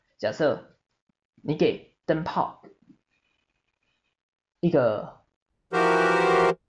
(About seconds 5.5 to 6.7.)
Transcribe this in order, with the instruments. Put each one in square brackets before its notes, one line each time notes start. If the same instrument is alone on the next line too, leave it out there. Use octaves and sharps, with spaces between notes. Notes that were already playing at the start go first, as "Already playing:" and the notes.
[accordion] E3 F3 F#4 G4 A#4 C5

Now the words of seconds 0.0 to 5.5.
假设你给灯泡一个